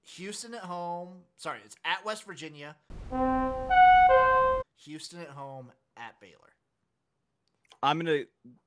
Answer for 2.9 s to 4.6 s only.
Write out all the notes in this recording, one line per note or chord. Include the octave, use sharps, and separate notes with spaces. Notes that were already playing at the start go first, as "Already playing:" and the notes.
C4
F#5
C5